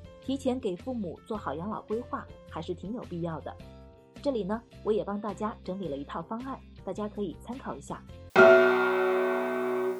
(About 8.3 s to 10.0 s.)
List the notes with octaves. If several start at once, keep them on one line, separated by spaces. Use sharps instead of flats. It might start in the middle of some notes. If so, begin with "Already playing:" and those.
B1 B2 E5 F6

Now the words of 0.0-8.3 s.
提前给父母做好养老规划还是挺有必要的。这里呢，我也帮大家整理了一套方案，大家可以参考一下。